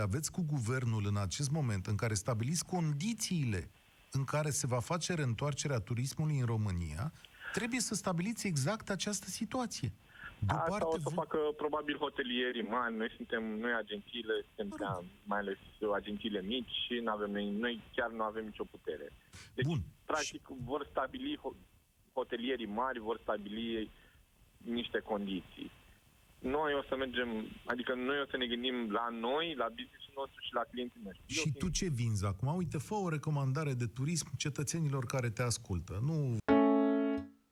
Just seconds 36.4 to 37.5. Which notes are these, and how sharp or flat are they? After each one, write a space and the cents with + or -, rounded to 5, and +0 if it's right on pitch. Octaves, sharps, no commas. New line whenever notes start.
A3 +0 C#4 +0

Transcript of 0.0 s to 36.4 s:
aveți cu guvernul în acest moment, în care stabiliți condițiile în care se va face reîntoarcerea turismului în România, trebuie să stabiliți exact această situație. Asta Deoparte, o să voi- facă probabil hotelierii mari, noi suntem, noi agențiile, suntem prea, mai ales agențiile mici și nu avem, noi, noi chiar nu avem nicio putere. Deci, Bun. practic, vor stabili ho- hotelierii mari, vor stabili niște condiții. Noi o să mergem, adică noi o să ne gândim la noi, la business-ul nostru și la clienții noștri. Eu Și fiind- tu ce vinzi acum? Uite, fă o recomandare de turism cetățenilor care te ascultă. Nu